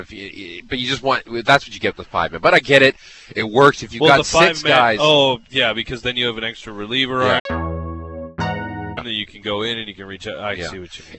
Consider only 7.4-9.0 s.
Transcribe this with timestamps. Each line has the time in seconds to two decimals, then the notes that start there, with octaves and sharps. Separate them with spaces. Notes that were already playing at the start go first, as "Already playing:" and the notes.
7.45 E2 C#5
8.38 E2 G#2 F#5 A#5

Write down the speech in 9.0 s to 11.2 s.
arm that you can go in and you can reach out. I Yeah. see what you mean.